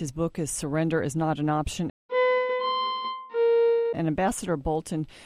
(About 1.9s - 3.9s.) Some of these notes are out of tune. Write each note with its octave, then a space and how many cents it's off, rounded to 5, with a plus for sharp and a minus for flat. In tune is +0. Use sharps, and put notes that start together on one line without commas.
B4 +35
C6 -10
A#4 -5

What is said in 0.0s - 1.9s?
His book is Surrender is Not an Option.